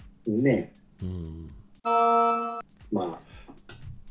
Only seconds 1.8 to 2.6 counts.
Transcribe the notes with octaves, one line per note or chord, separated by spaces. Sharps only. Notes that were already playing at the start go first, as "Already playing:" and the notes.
A#3 E6